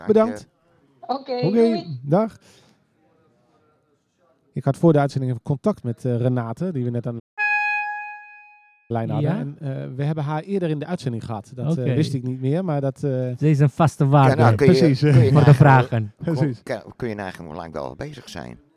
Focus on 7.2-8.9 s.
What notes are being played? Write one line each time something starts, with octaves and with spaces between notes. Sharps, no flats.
G#5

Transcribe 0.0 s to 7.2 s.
Dank. Bedankt. Oké, doei. dag. Ik had voor de uitzending even contact met eh, Renate, die we net aan de